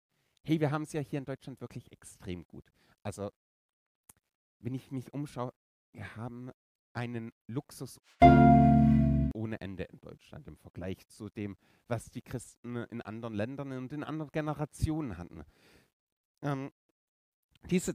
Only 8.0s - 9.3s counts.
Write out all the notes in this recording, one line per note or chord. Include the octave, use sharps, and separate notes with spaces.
C#2 C#3 E3 A3 C4 F4 F5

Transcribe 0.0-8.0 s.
Hey, wir haben es ja hier in Deutschland wirklich extrem gut. Also, wenn ich mich umschaue, wir haben einen Luxus